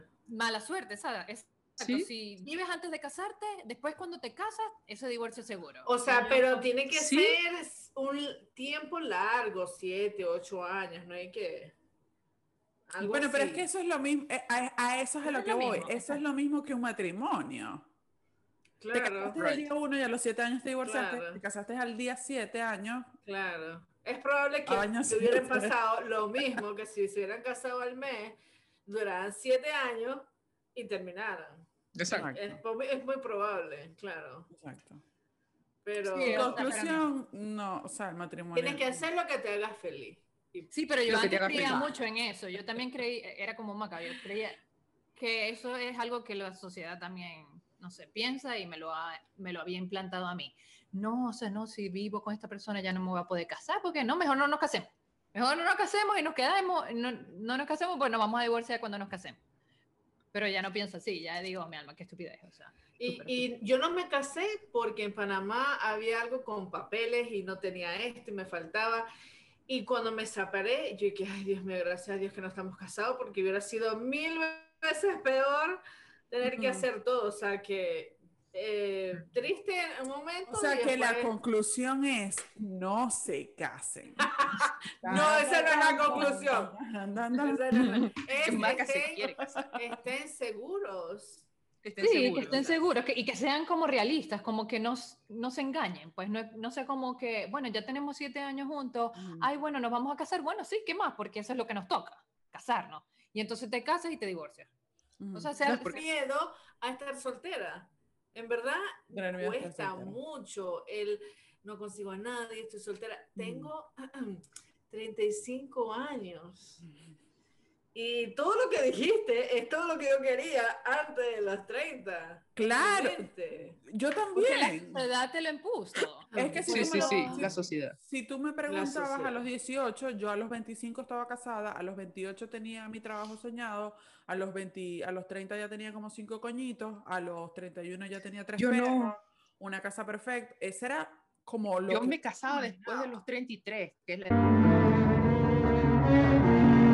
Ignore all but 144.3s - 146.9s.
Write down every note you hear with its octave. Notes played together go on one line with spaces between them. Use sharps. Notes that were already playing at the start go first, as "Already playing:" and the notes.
Already playing: G2 A#3
G2 A3
E3
C#3
D2
D2 A#3
D2
D2
C#3
E1 C#4
E1
F3 A#3
C#3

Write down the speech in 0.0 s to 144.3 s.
mala suerte, ¿sabes? Exacto, ¿Sí? Si vives antes de casarte, después cuando te casas, ese divorcio seguro. O sea, No, pero tiene que ¿Sí? ser un tiempo largo, siete, ocho años, no hay que... Algo Bueno, pero es así. que eso es lo mismo, eh, a, a eso es a Eso lo es que lo voy. mismo, Eso es lo mismo que un matrimonio. Te Claro, casaste el día uno y a los siete años te divorciaste. Claro. Te casaste al día siete años. claro. Es probable que te hubieran pasado lo mismo que si se hubieran casado al mes, duraran siete años y terminaran. Exacto. Es, es muy probable, claro. Exacto. Pero Sí, En conclusión, no, o sea, el matrimonio. tienes que hacer lo que te haga feliz. Sí, pero yo antes creía mucho en eso. Yo también creí, era como Maca, yo creía que eso es algo que la sociedad también, no sé, piensa y me lo, ha, me lo había implantado a mí. No, o sea, no, si vivo con esta persona ya no me voy a poder casar, porque no, mejor no nos casemos. Mejor no nos casemos y nos quedamos, no, no nos casemos, pues nos vamos a divorciar cuando nos casemos. Pero ya no pienso así, ya digo, mi alma, qué estupidez, o sea. Y, y yo no me casé porque en Panamá había algo con papeles y no tenía esto y me faltaba. Y cuando me separé, yo dije, ay Dios mío, gracias a Dios que no estamos casados porque hubiera sido mil veces peor tener que Ujú. hacer todo. O sea que eh, triste en un momento. O sea, que la después- conclusión es: no se casen. No, esa no es la conclusión. Que estén seguros. Que estén Sí, seguros, que estén seguros que- y que sean como realistas, como que no, s- no se engañen, pues no, no sea como que, bueno, ya tenemos siete años juntos, ay, bueno, nos vamos a casar, bueno, sí, ¿qué más? Porque eso es lo que nos toca, casarnos. Y entonces te casas y te divorcias. O sea, sea, No, porque- miedo a estar soltera. En verdad, cuesta mucho el no consigo a nadie, estoy soltera. Tengo 35 años. Y todo lo que dijiste es todo lo que yo quería antes de los 30. Claro. Realmente. Yo porque la también. sociedad te lo impuso. Es que si Sí, tú sí, me lo- sí, si- la sociedad. Si tú me preguntabas a los 18, yo a los 25 estaba casada, a los 28 tenía mi trabajo soñado, a los 20, a los 30 ya tenía como cinco coñitos, a los 31 ya tenía tres Yo no. perros, una casa perfecta. Ese era como lo Yo que, me casaba después de los 33, que es la